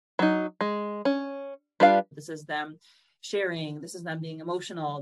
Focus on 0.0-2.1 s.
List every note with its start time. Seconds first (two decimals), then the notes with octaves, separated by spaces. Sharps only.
0.19 F#3 D#4
0.61 G#3
1.05 C#4
1.80 G3 D4 F4 B4 F5